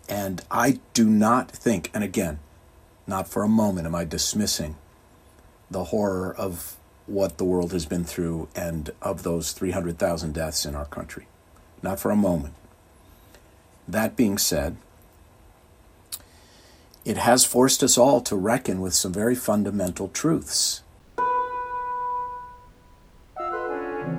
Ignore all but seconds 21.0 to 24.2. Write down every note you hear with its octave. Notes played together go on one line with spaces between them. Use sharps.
B4
F4 D#5 F5 F#5 E6
A4 B4 C6 F#6
C#4 D4 G#5
C#3 E3 C4